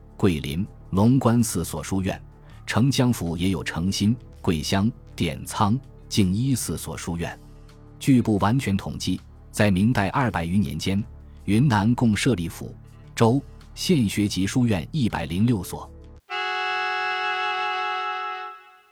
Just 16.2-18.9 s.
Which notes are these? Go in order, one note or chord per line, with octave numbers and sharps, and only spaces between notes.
F#4 G#4 E6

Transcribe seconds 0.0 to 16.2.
桂林、龙关四所书院，澄江府也有澄新、桂香、点苍。净一四所书院，据不完全统计，在明代二百余年间，云南共设立府、州、县学及书院一百零六所。